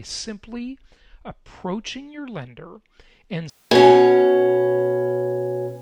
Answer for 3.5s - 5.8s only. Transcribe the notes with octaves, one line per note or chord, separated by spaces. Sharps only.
B2 C#4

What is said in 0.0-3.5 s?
simply approaching your lender and